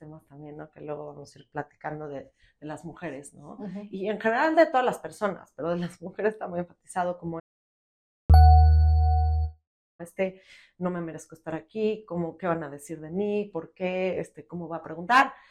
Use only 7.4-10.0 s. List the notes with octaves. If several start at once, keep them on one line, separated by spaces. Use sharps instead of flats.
D#2 F#5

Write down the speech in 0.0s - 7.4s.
temas también, ¿no? Que luego vamos a ir platicando de, de las mujeres, ¿no? Y en general de todas las personas, pero de las mujeres está muy enfatizado como